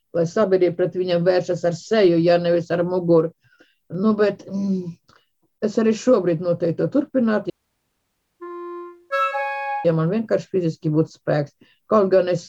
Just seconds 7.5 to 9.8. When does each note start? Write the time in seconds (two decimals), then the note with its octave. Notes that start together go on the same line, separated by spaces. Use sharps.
8.41 F4
9.12 C#5 E6
9.33 C#5 G#5